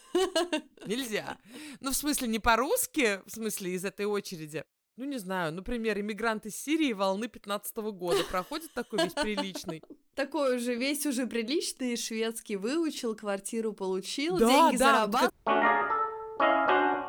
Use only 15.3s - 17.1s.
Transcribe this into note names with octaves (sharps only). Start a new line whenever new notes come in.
A3 C#4 D4 F#4
G#4 D5 F5 A#5
A4
C#4 E4 D#5 F5
C#4 D4 F#4 C5